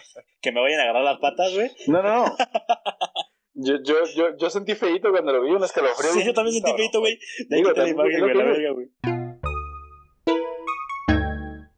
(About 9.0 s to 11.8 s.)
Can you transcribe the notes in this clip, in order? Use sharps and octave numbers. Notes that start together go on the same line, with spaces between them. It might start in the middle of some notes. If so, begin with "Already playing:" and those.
B2 F4
D2 D#6
E4 A#4 B4
C#6 D#6
C#6
D2 G2 A3 D#4 G5 G#6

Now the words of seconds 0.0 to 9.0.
que me vayan a agarrar las patas, güey. No, no, no. Yo, yo, yo, yo sentí feito cuando lo vi, un escalofrío. Sí, yo también sentí feito, güey. De ahí Digo, quité la también, imagen, lo güey, la que- verga, güey.